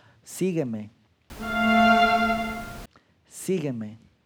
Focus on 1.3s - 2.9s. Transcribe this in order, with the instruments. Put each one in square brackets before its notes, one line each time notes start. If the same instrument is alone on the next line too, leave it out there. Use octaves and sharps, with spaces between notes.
[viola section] A3 F5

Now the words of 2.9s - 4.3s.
sígueme.